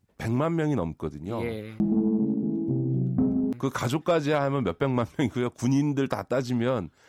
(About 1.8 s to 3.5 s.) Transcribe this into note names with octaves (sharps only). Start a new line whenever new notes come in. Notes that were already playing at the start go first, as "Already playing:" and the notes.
Already playing: E3 G#3
A3
C#3
E3
C3
F#3
G#3 C4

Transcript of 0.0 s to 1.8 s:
100만 명이 넘거든요. 예.